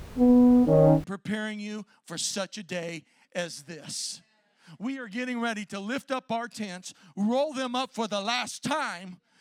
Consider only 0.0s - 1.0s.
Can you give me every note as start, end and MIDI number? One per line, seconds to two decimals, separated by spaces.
0.17 0.61 59
0.66 0.92 51
0.66 0.92 61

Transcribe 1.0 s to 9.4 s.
preparing you for such a day as this. We are getting ready to lift up our tents, roll them up for the last time,